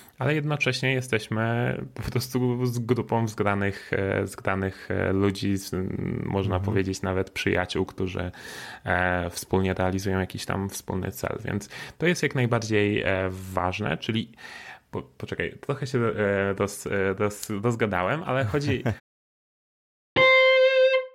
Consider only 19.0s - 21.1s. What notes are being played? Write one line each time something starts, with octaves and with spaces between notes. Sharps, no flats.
C5